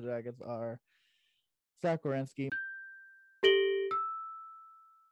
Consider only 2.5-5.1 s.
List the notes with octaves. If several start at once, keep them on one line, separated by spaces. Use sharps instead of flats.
G6
G4 A4 A#6 D7 F#7 G7
E6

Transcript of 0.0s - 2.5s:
Jackets are Zach Werenski,